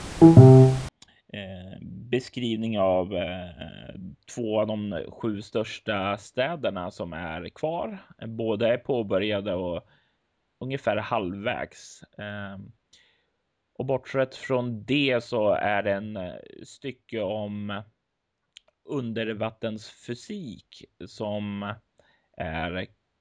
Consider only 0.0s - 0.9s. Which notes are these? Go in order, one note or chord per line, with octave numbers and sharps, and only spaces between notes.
E3
C3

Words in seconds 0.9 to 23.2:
eh, beskrivning av eh, två av de sju största städerna som är kvar. Båda är påbörjade och ungefär halvvägs. Eh, och bortsett från det så är det en eh, stycke om undervattensfysik som är